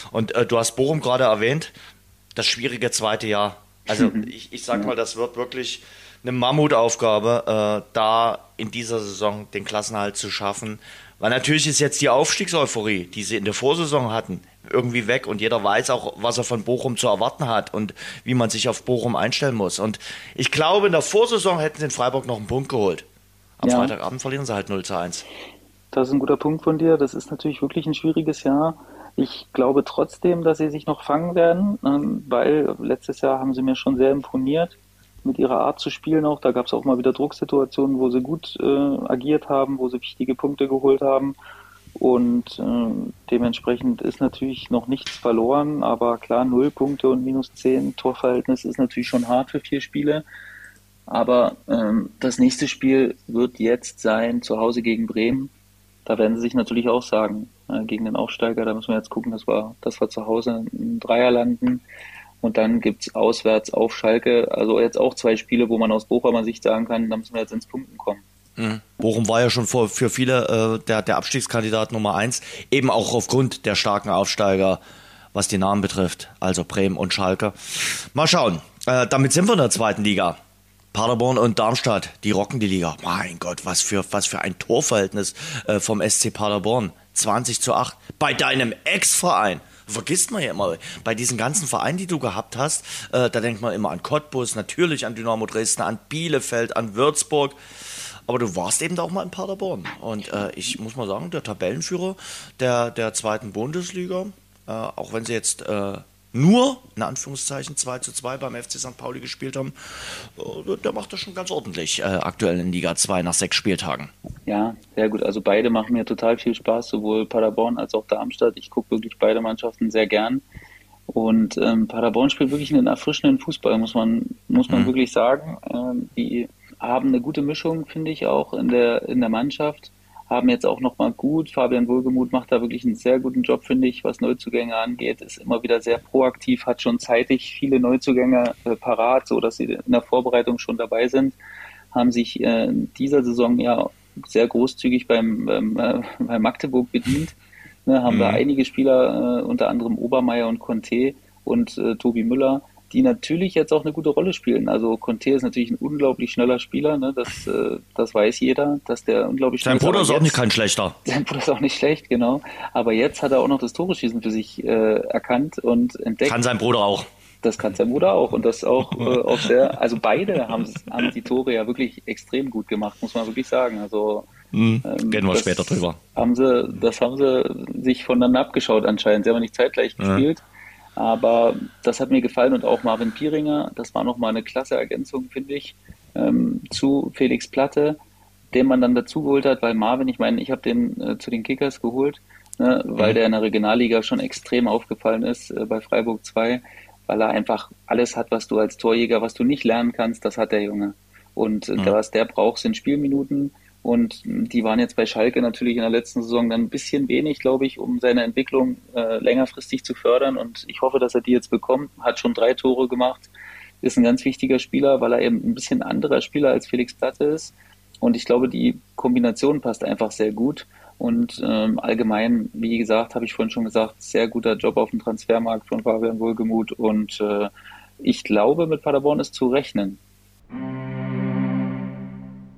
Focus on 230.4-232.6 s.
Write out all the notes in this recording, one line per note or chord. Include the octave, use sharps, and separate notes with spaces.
C3 G3